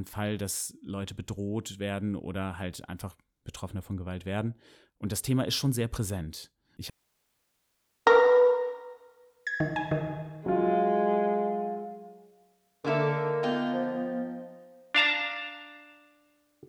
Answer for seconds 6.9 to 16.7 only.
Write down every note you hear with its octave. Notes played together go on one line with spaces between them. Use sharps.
A#4 B4
G#6
D#3
G#5
D#3
F#3 G#3 F4
D3 D#3 A#3 A4 E5 D6
B3 D#4 F4 G5
F3
D4 F5 A5 A#5